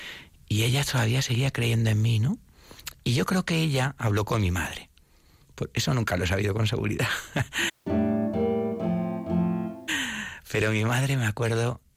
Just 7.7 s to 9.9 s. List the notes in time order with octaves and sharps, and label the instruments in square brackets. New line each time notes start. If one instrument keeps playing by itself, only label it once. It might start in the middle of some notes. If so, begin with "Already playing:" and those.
[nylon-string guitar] A2 G3 D4
A2 G3 A#3
A2 F3 C4
A2 F3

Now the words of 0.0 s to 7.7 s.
Y ella todavía seguía creyendo en mí, ¿no? Y yo creo que ella habló con mi madre. Eso nunca lo he sabido con seguridad.